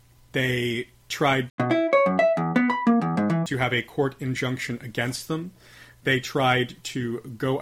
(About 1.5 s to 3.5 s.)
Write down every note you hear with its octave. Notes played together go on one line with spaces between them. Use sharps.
B2
E4
C#5
F#2
E5
E2
B3
B5
A#3
E2
G#2
E3